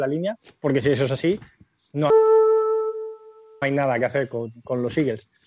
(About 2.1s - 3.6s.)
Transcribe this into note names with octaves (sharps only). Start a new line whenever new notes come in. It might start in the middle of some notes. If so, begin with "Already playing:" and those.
Already playing: A4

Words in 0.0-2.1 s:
la línea, porque si eso es así, no